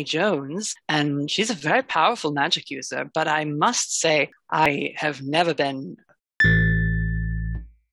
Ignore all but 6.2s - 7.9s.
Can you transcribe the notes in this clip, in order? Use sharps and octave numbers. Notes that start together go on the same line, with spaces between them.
A1 A6